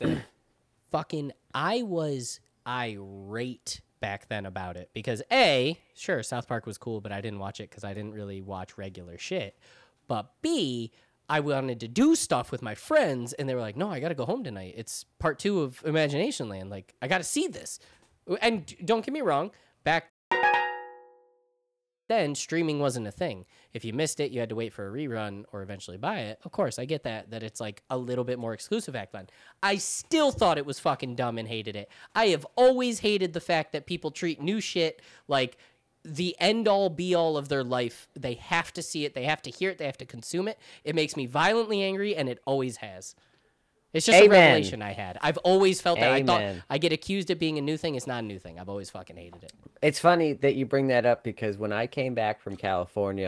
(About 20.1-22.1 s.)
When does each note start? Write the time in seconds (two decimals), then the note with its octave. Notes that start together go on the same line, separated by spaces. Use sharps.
20.31 F#4 B4 A#5
20.43 G#5
20.54 A#5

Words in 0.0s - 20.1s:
of Fucking, I was irate back then about it because a sure South Park was cool, but I didn't watch it because I didn't really watch regular shit. But b I wanted to do stuff with my friends, and they were like, "No, I got to go home tonight. It's part two of Imagination Land. Like, I got to see this." And don't get me wrong, back